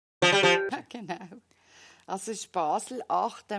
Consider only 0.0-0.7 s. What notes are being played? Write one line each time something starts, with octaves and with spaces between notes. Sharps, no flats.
F3
G3
F3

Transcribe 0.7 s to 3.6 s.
Ja, genau. Also es ist Basel, 8.